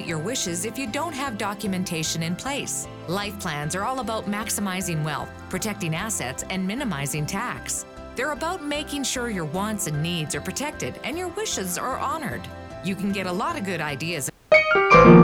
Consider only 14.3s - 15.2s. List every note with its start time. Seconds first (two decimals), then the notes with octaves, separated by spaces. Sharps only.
14.52 D#5 C#7
14.71 G4 F6
14.90 A1 B4 C5 C6 D6 D7
15.05 B2 D#3 F3 A#3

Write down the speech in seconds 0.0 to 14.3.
your wishes if you don't have documentation in place. Life plans are all about maximizing wealth, protecting assets, and minimizing tax. They're about making sure your wants and needs are protected and your wishes are honored. You can get a lot of good ideas